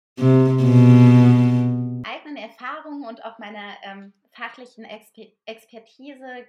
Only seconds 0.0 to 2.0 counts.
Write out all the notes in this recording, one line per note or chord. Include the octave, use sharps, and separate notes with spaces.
C3
B2